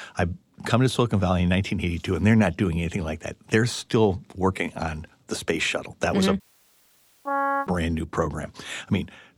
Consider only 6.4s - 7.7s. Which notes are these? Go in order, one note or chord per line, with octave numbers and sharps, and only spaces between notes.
C#4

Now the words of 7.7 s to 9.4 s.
brand new program. I mean,